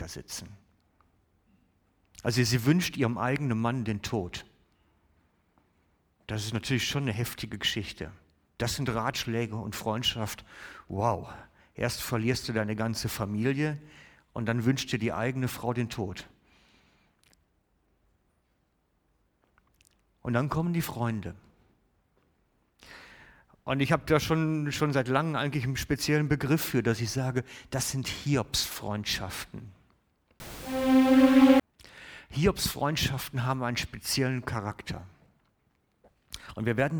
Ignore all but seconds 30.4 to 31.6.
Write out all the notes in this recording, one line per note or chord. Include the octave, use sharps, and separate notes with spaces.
C4
C#4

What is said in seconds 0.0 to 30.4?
da sitzen. Also sie wünscht ihrem eigenen Mann den Tod. Das ist natürlich schon eine heftige Geschichte. Das sind Ratschläge und Freundschaft. Wow, Erst verlierst du deine ganze Familie und dann wünscht dir die eigene Frau den Tod. Und dann kommen die Freunde. Und ich habe da schon, schon seit langem eigentlich einen speziellen Begriff für, dass ich sage, das sind Hiobsfreundschaften.